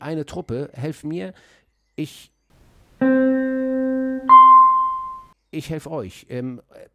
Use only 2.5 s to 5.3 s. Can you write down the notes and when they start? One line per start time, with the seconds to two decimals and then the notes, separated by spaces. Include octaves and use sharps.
3.01 C4
4.29 C6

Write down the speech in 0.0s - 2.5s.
eine Truppe. Helft mir, ich,